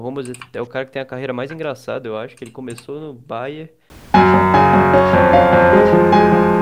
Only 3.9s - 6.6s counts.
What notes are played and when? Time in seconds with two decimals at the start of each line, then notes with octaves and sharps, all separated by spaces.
4.14 F#2 G#5
4.34 F#2
4.54 C#3 G#5
4.73 F#2
4.93 C#4
5.13 F2
5.33 C#4 F5
5.53 F2
5.73 G#3
5.93 F3
6.12 G#3 G#5
6.32 F3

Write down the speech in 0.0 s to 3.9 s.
O Hummels é o cara que tem a carreira mais engraçada, eu acho, que ele começou no Bayern,